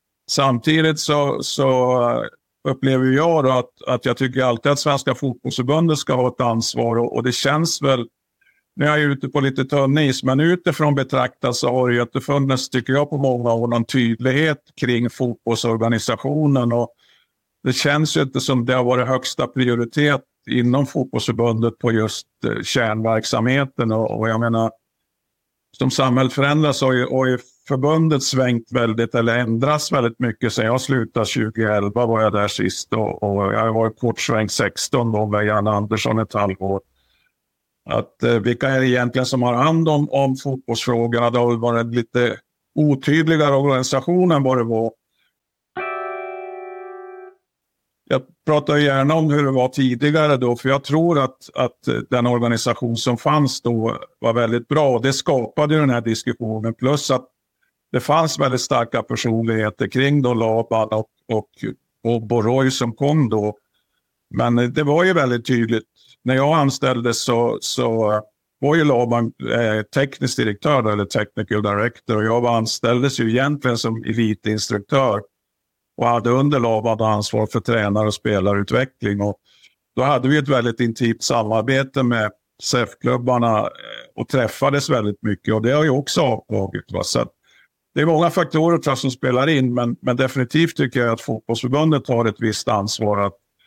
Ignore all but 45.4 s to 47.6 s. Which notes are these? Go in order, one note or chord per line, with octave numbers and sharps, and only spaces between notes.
F#4 G4 D5 E5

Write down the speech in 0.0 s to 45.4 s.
samtidigt så, så eh, upplever jag då att, att jag tycker alltid att Svenska fotbollsförbundet ska ha ett ansvar och, och det känns väl nu är jag ute på lite tunn is, men utifrån betraktat så har det inte funnits, tycker jag, på många år någon tydlighet kring fotbollsorganisationen. Och det känns ju inte som det har varit högsta prioritet inom fotbollsförbundet på just eh, kärnverksamheten. Och, och jag menar, som samhället förändras har ju, har ju förbundet svängt väldigt, eller ändrats väldigt mycket sen jag slutade 2011 var jag där sist och, och jag har varit kortsvängt 16 då med Jan Andersson ett halvår. Att eh, vilka är det egentligen som har hand om, om fotbollsfrågorna? Det har varit lite otydligare organisation än vad det var.